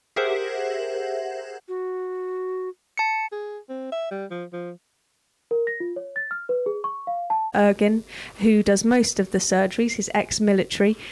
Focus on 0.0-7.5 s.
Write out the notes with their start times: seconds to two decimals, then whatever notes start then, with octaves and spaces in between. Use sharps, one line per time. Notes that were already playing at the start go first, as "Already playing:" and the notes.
0.16 G4 G#4 A#4 C5 E5 F#5
1.68 F#4
2.98 A5 C#7
3.32 G#4
3.69 C4
3.92 E5
4.11 G3
4.31 F3
4.53 F3
5.51 A#4
5.67 A#6
5.80 F4
5.96 C#5
6.16 A6
6.31 F6
6.49 B4
6.66 G#4
6.84 C#6
7.07 F5
7.30 A5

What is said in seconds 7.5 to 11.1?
Ergin, who does most of the surgeries. He's ex military